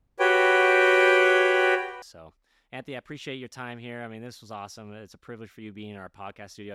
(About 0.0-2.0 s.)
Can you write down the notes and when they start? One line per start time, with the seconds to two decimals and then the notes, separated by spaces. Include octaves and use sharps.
0.20 F#4 G4 B4 C#5 G5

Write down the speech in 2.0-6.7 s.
So, Anthony, I appreciate your time here. I mean, this was awesome. It's a privilege for you being in our podcast studio.